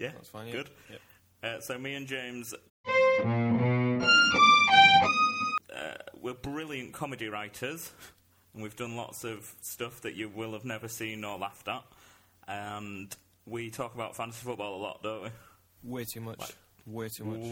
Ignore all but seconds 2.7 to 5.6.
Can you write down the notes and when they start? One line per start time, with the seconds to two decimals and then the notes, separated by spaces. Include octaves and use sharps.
2.89 C5
3.25 A#2
3.59 B2
4.05 F6
4.36 D6
4.72 G5
5.06 D#6